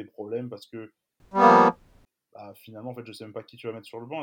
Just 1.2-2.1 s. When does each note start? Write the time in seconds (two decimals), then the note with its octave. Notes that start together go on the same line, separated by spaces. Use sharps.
1.34 G3
1.38 B3
1.41 A#3
1.45 F3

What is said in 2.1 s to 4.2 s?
bah, finalement en fait je sais même pas qui tu vas mettre sur le banc.